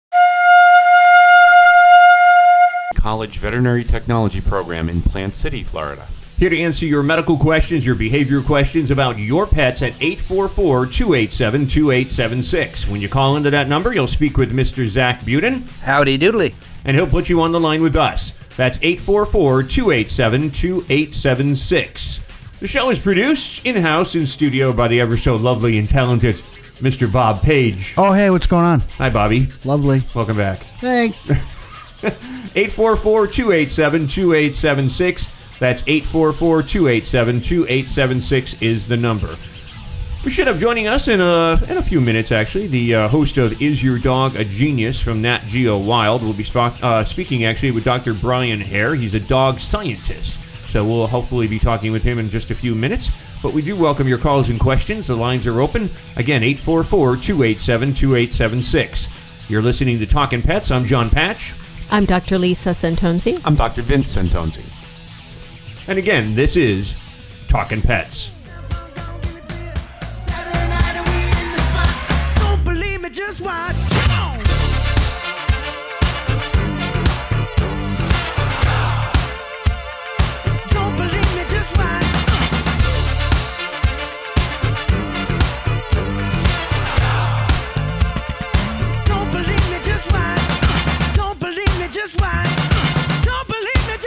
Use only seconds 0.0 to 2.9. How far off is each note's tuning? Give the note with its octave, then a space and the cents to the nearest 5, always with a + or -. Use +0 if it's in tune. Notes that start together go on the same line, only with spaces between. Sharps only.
F5 +30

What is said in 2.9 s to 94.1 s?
College Veterinary Technology Program in Plant City, Florida. Here to answer your medical questions, your behavior questions about your pets at 844 287 2876. When you call into that number, you'll speak with Mr. Zach Buden, Howdy doodly. and he'll put you on the line with us. That's 844 287 2876. The show is produced in house in studio by the ever so lovely and talented Mr. Bob Page. Oh, hey, what's going on? Hi, Bobby. Lovely. Welcome back. Thanks. 844 287 2876. That's 844 287 2876 is the number. We should have joining us in a, in a few minutes, actually. The uh, host of Is Your Dog a Genius from Nat Geo Wild will be uh, speaking actually with Dr. Brian Hare. He's a dog scientist. So we'll hopefully be talking with him in just a few minutes. But we do welcome your calls and questions. The lines are open. Again, 844 287 2876. You're listening to Talking Pets. I'm John Patch. I'm Dr. Lisa Santonzi. I'm Dr. Vince Santonzi. And again, this is Talking Pets. Don't believe me, just watch.